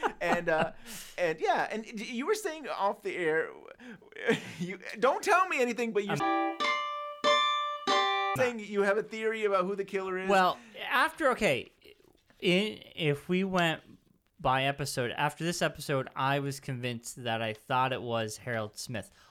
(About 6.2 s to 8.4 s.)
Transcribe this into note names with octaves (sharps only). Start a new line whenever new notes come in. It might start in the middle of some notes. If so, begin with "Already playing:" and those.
Already playing: E4 G4 D5
D5 C6
D5 C6
G4 D5 C6